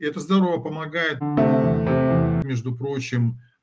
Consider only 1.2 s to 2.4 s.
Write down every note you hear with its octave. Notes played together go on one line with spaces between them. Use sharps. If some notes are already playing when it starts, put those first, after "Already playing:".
Already playing: D3
C3 A3
E2
C3
E2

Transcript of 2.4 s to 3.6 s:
между прочим,